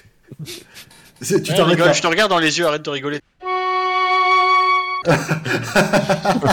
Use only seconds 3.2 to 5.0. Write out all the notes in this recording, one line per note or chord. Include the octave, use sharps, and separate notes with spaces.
F#4 C#6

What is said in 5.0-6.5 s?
toi.